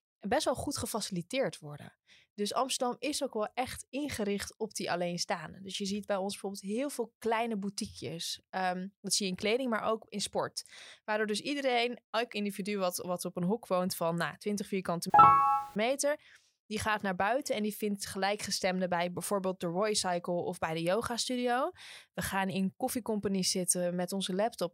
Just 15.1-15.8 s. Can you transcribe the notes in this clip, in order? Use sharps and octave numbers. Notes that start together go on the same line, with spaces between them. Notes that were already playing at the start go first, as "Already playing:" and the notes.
G#5 C#6 E6